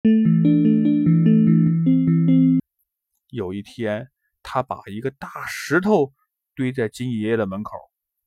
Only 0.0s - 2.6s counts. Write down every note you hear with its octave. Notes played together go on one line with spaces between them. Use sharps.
A3
E3
D4
A3
D4
E3
A3
E3
E3
C4
E3
C4